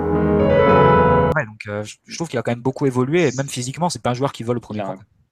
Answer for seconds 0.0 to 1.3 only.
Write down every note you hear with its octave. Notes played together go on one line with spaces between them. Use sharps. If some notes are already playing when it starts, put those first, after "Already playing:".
Already playing: E2 D#3 G#3
D#3 G#3
F#1 C#5
B4
A4
E2 C#3 F#3 A3 B4
F#1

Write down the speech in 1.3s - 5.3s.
Ouais, donc, euh, je trouve qu'il a quand même beaucoup évolué, et même physiquement, c'est pas un joueur qui vole au premier un...